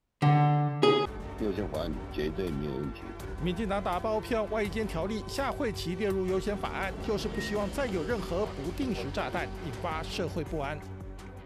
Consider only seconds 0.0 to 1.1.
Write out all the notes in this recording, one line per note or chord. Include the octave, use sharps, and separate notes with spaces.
D3
G#4